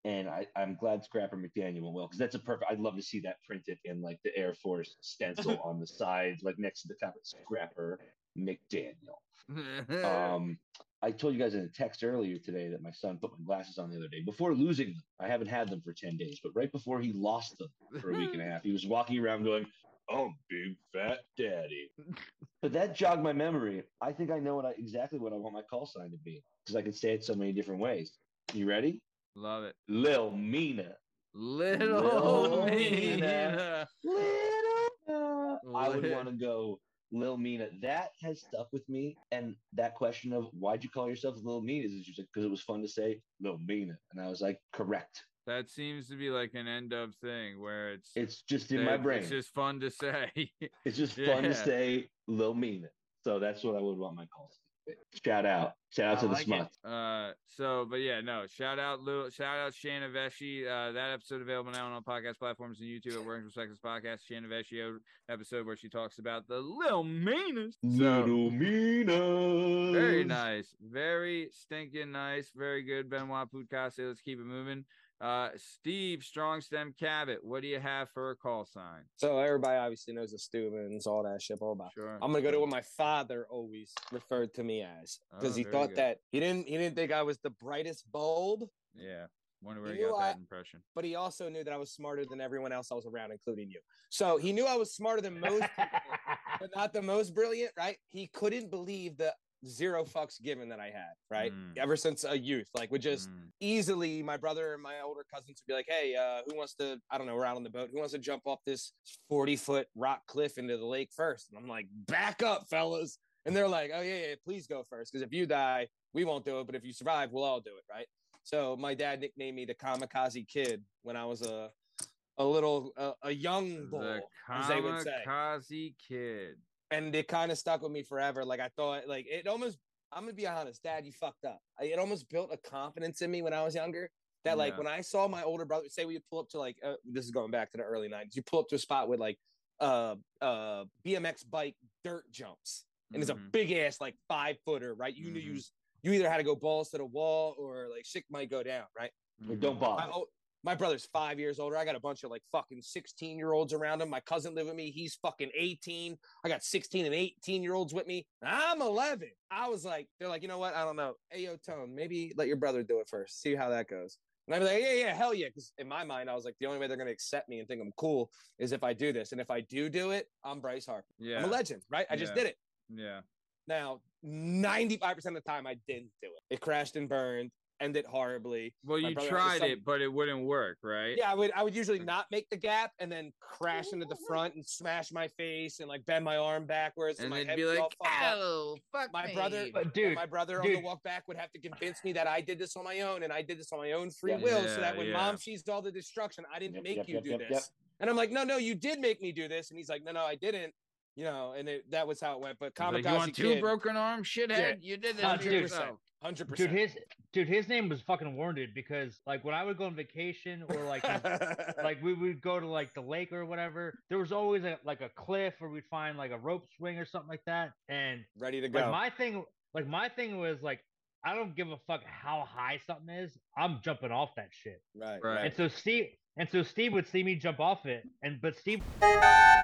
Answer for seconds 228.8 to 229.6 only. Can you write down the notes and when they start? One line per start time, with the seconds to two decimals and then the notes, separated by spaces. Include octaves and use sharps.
229.02 G#4 D#5
229.22 F#5 G5 A5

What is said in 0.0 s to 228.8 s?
and I, I'm glad Scrapper McDaniel went well because that's a perfect. I'd love to see that printed in like the Air Force stencil on the side, like next to the top of Scrapper McDaniel. Um, I told you guys in a text earlier today that my son put my glasses on the other day before losing them. I haven't had them for 10 days, but right before he lost them for a week and a half, he was walking around going, Oh, big fat daddy. But that jogged my memory. I think I know what I exactly what I want my call sign to be because I can say it so many different ways. You ready? Love it. Lil Mina. Little Little Mina. Little. I would want to go Lil Mina. That has stuck with me. And that question of why'd you call yourself Lil Mina is just because it was fun to say Lil Mina. And I was like, correct. That seems to be like an end of thing where it's It's just in my brain. It's just fun to say. It's just fun Yeah. to say Lil Mina. So that's what I would want my call sign. to be. Shout out. Shout out I to the like it. Smuts. Uh, so, but yeah, no, shout out Lou, shout out Shanna Veshy. Uh, that episode available now on all podcast platforms and YouTube at Working Perspectives Podcast. Shanna Veshy episode where she talks about the Lil Minas. So, Little Mina. very nice, very stinking nice, very good. Benoit Pudkase. Let's keep it moving. Uh, Steve Strong Stem Cabot, what do you have for a call sign? So everybody obviously knows the Stubins, all that shit, all about. Sure, I'm gonna go to what my father always referred to me as because Oh, he thought that he didn't he didn't think I was the brightest bulb, Yeah, wonder where he, you got that I- impression. but he also knew that I was smarter than everyone else I was around, including you. So he knew I was smarter than most people, but not the most brilliant, right? He couldn't believe the zero fucks given that I had, right? Mm. Ever since a youth, like would just Mm. easily my brother and my older cousins would be like, Hey, uh, who wants to, I don't know, we're out on the boat. Who wants to jump off this 40 foot rock cliff into the lake first? And I'm like, back up, fellas. And they're like, Oh, yeah, yeah, please go first. Because if you die, we won't do it. But if you survive, we'll all do it. Right. So my dad nicknamed me the kamikaze kid when I was a, a little, uh, a young The bull, as they would say Kamikaze Kid. And it kind of stuck with me forever. Like I thought, like it almost. I'm gonna be honest, Dad, you fucked up. I- It almost built a confidence in me when I was younger. That like Yeah. when I saw my older brother, say we pull up to like uh, this is going back to the early '90s. You pull up to a spot with like uh uh BMX bike dirt jumps, and it's a Mhm. big ass like five footer, right? You knew you Mhm. was you either had to go balls to the wall or like shit might go down, right? Mhm. Don't My, bother. oh, my brother's five years older. I got a bunch of like fucking 16 year olds around him. My cousin live with me. He's fucking 18. I got 16 and 18 year olds with me. I'm 11. I was like, they're like, you know what? I don't know. Hey, yo, Tone, maybe let your brother do it first. See how that goes. And I'd be like, yeah, yeah, hell yeah. Because in my mind, I was like, the only way they're going to accept me and think I'm cool is if I do this. And if I do do it, I'm Bryce Harper. Yeah. I'm a legend, right? I just did it. Yeah. Now, 95% of the time, I didn't do it. It crashed and burned, ended horribly. Well, My you tried some- it, but it wouldn't work, right? Yeah, I would I would usually not make the gap and then crash into the front and smash my face and like bend my arm backwards And my they'd head be would like, all fucked up. "Oh, fuck My me." brother- But dude, my brother on the walk back would have to convince me that I did this on my own and I did this on my own free Yeah. will, Yeah, so that when yeah. mom sees all the destruction, I didn't Yep, make yep, you yep, do yep, this. yep. And I'm like, no, no, you did make me do this. And he's like, no, no, I didn't. You know, and it, that was how it went. But He's like, Kamikaze you want two Kid, broken arms, shithead? You did this to yourself. Hundred dude, percent. his dude, his name was fucking warranted because like when I would go on vacation or like like we would go to like the lake or whatever, there was always a, like a cliff where we'd find like a rope swing or something like that. And Ready to like go. my thing, like my thing was like I don't give a fuck how high something is. I'm jumping off that shit. right, Right. right. And so Steve, and so Steve would see me jump off it, and but Steve